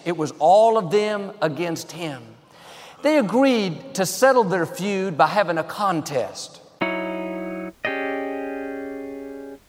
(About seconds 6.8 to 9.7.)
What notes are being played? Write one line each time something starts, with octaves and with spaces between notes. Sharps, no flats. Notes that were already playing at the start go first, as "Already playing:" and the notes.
F#3 D#4 E4 C#5
C#4 G4 G#4 D5 D#5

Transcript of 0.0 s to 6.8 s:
It was all of them against him. They agreed to settle their feud by having a contest.